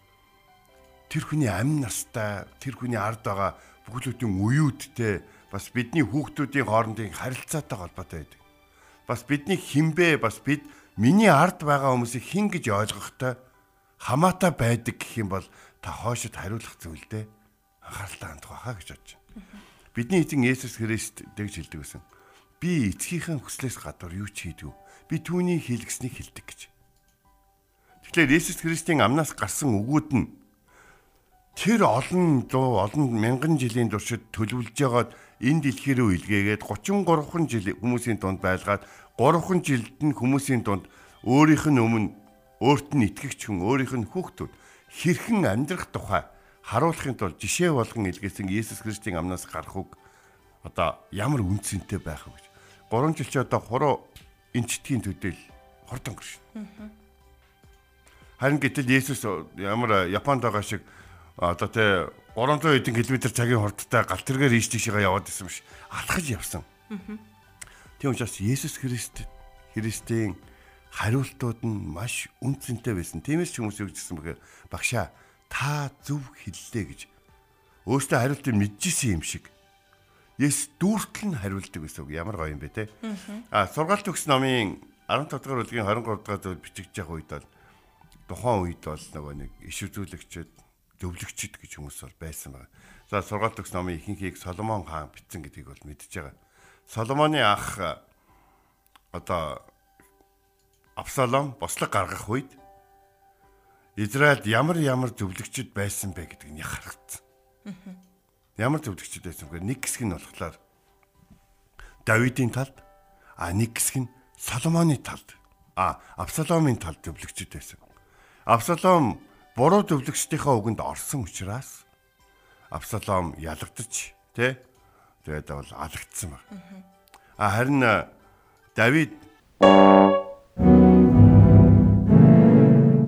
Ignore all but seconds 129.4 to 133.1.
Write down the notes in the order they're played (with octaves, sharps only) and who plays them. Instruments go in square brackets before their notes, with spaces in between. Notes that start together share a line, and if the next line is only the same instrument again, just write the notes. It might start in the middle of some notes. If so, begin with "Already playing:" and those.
[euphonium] G2 [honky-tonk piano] C#5
[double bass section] D#2 D#3 F#3 B3 C#4
G#1 C#2 G2 E3 G3 B3
A#2 C#3 E3 G3 A3 A#3